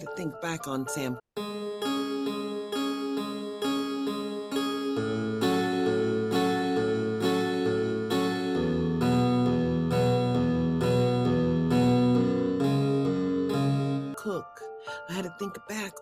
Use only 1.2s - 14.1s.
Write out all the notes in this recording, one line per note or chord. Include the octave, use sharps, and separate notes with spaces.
G#3
C#4 G#4
G#3
C#4 G#4
G#3
C#4 G#4
G#3
C#4 G#4
A2
F#3 C#4 F#4 A4
A2
F#3 C#4 F#4 A4
A2
F#3 C#4 F#4 A4
A2
F#3 C#4 F#4 A4
E2
B2 F#3 B3
E2
B2 F#3 B3
E2
B2 F#3 B3
E2
B2 F#3 B3
F#2
C#3 G#3
F#2
C#3 G#3